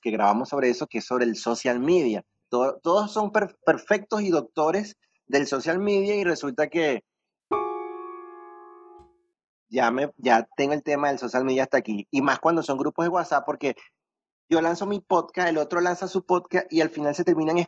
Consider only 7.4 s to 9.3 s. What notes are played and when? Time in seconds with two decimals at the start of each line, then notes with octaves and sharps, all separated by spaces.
7.51 F4 F#4 G#4 G#5 C#6 D6